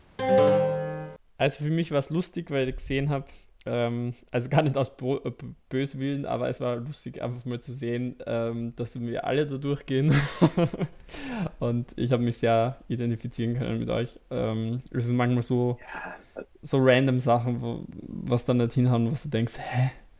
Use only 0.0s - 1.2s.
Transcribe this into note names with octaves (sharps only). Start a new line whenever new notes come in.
C4
G3
D3
D#3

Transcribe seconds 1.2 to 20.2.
Also für mich war es lustig, weil ich gesehen habe, ähm, also gar nicht aus Bo äh, Böswillen, aber es war lustig einfach mal zu sehen, ähm, dass wir alle da durchgehen. und ich habe mich sehr identifizieren können mit euch. Ähm, es sind manchmal so, so random Sachen, wo, was dann nicht hinhauen, was du denkst, hä,